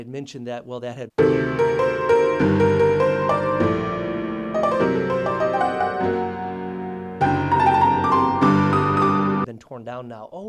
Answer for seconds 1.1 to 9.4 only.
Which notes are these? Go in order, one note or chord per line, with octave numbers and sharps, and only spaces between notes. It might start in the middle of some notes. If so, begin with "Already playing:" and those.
D2 C3 D#3 A3 A4
A#4
C5
A#4
G1 G2 D#3
A#4
A#4
C5
D5
A#1 A2 A3
D#5
D5
C5
C2 C3 F#3 A#4
A4
C5
D5
D#5
G5
F#5
F#5
F#2 F#3 A#3
F#1 F#2 D3 G5
A#5
A5
G5
A5
A#5
D6
C6
G1 G2 D3 D6
D#6
D#6
D6